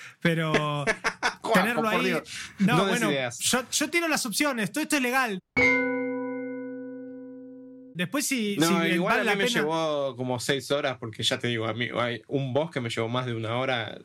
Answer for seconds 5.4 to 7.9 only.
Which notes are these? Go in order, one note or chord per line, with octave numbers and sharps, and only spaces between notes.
C4 B4 C7 C#7